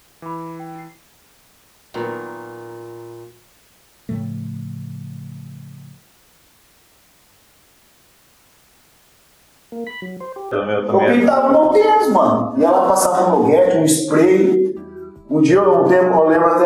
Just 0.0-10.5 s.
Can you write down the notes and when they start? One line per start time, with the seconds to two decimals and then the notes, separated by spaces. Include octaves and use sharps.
0.22 E3 B5 D6
0.60 G5
0.75 E4 C7
1.94 A#2 D#3 F#3 B3
4.09 A2 C#3 F3 A3
9.72 A#3
9.87 B5
10.02 F#3
10.20 C5
10.36 G4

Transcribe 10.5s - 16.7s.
do meu Eu também. pintava no meu tênis, mano. E ela passava um loguete, um spray. Um dia, eu, um tempo, eu lembro até